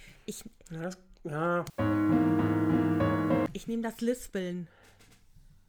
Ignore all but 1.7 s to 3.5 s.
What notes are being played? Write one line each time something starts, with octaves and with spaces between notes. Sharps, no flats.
G#2 C#5
E3 A#3
G#2
E3 A#3
G#2 C#5
E3 A#3 C5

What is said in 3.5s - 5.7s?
ich nehme das Lispeln.